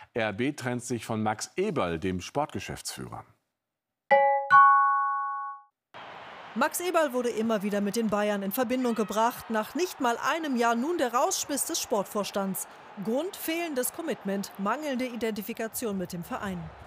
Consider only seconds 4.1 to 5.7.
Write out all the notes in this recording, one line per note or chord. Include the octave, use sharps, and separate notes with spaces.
C#5 G#5 B6
G#5 C#6 F#6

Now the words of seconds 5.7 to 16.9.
Max Eberl wurde immer wieder mit den Bayern in Verbindung gebracht. Nach nicht mal einem Jahr nun der Rausschmiss des Sportvorstands. Grund fehlendes Commitment, mangelnde Identifikation mit dem Verein.